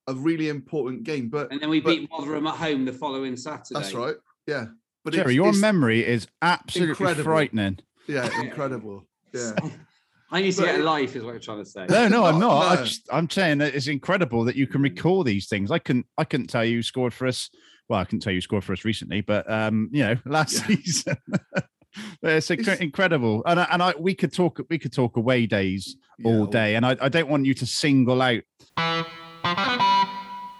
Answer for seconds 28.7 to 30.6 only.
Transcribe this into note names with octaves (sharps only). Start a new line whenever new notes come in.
E3
F3
G3
C4
B3
G3